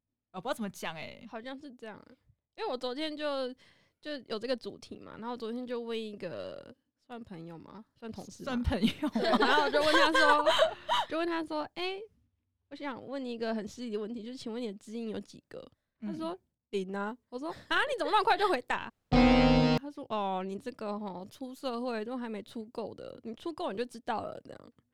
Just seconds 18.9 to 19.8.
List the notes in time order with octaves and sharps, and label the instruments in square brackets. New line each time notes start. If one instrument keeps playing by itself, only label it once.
[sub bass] D1 [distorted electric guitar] D#3 D#4 [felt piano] B3 [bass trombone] C4